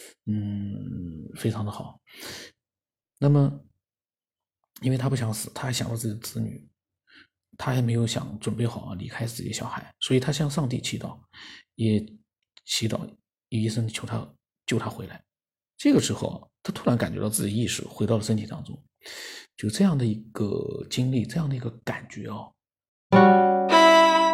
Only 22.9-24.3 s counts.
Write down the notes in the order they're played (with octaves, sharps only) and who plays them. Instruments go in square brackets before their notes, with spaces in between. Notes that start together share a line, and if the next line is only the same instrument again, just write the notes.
[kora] G3 C#4 F#4
[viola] E4 B5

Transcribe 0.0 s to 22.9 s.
嗯，非常的好。那么因为他不想死，他还想到自己的子女。他还没有想准备好啊离开自己的小孩，所以他向上帝祈祷，也祈祷医生求他救他回来。这个时候，他突然感觉到自己意识回到了身体当中，就这样的一个经历，这样的一个感觉啊，